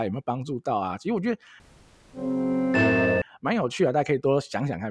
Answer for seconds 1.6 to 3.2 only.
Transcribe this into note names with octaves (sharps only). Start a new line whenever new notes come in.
C#3 F#3 C4
F#2 A2 D#4 C5 A6 E7